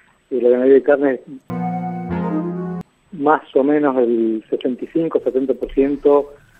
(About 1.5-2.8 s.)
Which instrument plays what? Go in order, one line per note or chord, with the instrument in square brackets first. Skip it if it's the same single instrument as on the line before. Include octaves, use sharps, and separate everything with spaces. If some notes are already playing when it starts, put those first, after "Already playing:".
Already playing: [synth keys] A#2 F3 B3 [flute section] F#5
[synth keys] F2 F3 G#3 [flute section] A#4
[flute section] A#4
D#4
F4
F#4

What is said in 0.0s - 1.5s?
la ganadería de carne es